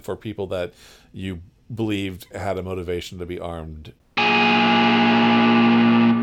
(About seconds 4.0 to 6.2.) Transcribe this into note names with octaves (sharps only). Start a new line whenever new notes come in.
A#2 G#4